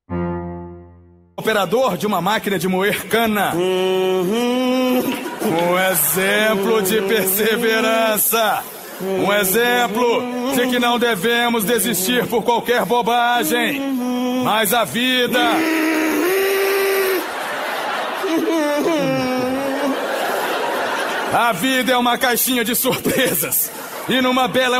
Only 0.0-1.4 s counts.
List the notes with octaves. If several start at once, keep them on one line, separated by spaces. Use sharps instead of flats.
F2 F3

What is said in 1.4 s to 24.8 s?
operador de uma máquina de moer cana. Um exemplo de perseverança. Um exemplo de que não devemos desistir por qualquer bobagem. Mas a vida. A vida é uma caixinha de surpresas. E numa bela